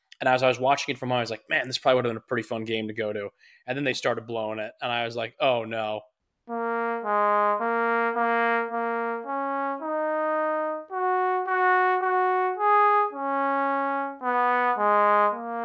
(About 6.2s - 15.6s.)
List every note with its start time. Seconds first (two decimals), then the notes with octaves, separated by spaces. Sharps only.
6.50 A#3
7.05 G#3
7.61 A#3
8.16 A#3
8.71 A#3
9.27 C#4
9.82 D#4
10.92 F#4
11.47 F#4
12.02 F#4
12.58 G#4
13.13 C#4
14.23 B3
14.78 G#3
15.33 A#3